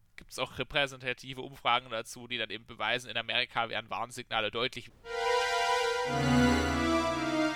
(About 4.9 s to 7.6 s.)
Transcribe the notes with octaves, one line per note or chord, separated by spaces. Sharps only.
A#4 B4 F5 G5 B5
D#2 C#3 B3 F5 F#6 B6
E4 E5 D6
D#4 F5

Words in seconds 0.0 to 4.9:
gibt es auch repräsentative Umfragen dazu, die dann eben beweisen, in Amerika werden Warnsignale deutlich